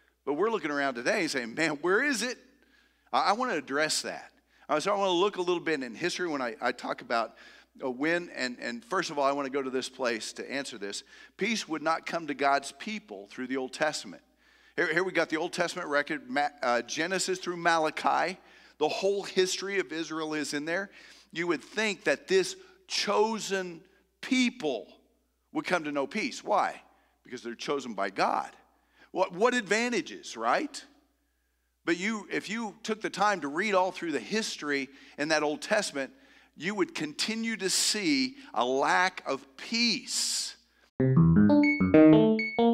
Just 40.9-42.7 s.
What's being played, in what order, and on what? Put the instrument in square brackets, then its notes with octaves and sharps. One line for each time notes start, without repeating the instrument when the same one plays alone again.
[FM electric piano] C3
E2
G#2
D4
C#7
F#2
D#3
A3
C#7
A#3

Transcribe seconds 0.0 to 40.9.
But we're looking around today saying, man, where is it? I, I want to address that. So I want to look a little bit in history when I, I talk about uh, when, and, and first of all, I want to go to this place to answer this. Peace would not come to God's people through the Old Testament. Here, here we got the Old Testament record, uh, Genesis through Malachi. The whole history of Israel is in there. You would think that this chosen people would come to know peace. Why? Because they're chosen by God. What, what advantages, right? But you, if you took the time to read all through the history in that Old Testament, you would continue to see a lack of peace.